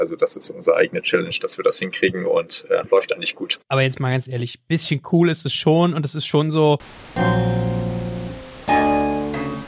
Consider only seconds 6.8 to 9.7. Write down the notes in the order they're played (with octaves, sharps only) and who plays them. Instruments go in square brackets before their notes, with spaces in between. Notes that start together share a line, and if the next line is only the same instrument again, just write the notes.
[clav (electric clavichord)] A#1 F#3 G5 [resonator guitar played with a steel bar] C4
[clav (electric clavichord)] D2 D3 [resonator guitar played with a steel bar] D5 D#5 G#5
[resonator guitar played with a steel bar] C#3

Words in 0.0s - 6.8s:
Also das ist unsere eigene Challenge, dass wir das hinkriegen kriegen und äh, läuft dann nicht gut. Aber jetzt mal ganz ehrlich, bisschen cool ist es schon und es ist schon so,